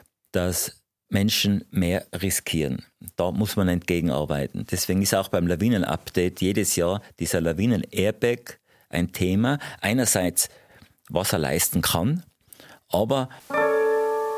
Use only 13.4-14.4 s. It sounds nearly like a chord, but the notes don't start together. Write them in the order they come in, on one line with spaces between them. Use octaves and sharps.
C#4 D5 A4 C#5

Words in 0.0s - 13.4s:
dass Menschen mehr riskieren. Da muss man entgegenarbeiten. Deswegen ist auch beim Lawinen-Update jedes Jahr dieser Lawinen-Airbag ein Thema. Einerseits, was er leisten kann, aber